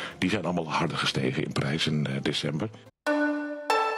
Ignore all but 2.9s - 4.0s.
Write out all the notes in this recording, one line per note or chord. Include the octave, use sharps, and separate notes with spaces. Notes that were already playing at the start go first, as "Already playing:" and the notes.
D4
A4 A5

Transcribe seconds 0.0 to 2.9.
die zijn allemaal harder gestegen in prijs in december.